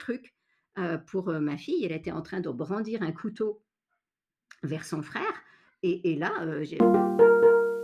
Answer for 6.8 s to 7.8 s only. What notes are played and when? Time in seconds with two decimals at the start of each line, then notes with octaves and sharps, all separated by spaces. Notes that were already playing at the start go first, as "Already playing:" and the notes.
Already playing: G3 A#3 F4
6.94 G4
7.19 A#4
7.42 A#4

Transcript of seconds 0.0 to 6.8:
truc. Pour ma fille, elle était en train de brandir un couteau vers son frère. Et, là,